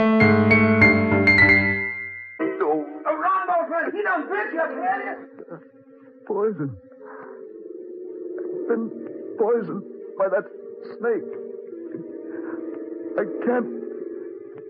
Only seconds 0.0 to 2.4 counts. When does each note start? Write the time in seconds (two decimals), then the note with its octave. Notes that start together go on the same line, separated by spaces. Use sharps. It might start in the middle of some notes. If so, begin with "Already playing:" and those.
Already playing: A3
0.20 G#2 C7
0.50 A3 C#7
0.81 G2 C7
1.11 G2
1.27 C7
1.38 G2 B6
1.49 C7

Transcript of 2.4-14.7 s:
No. Run, boss man. He done bit you, I. Poison. Been poisoned by that snake. I can't.